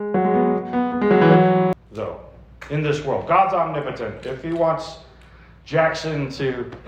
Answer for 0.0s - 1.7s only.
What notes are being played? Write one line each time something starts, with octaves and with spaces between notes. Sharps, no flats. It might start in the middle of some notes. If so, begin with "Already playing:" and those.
Already playing: G#3
F#3
G#3
B3
B3
B3
B3
G#3
F#3
E3
F#3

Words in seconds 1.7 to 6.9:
though, in this world. God's omnipotent. If he wants Jackson to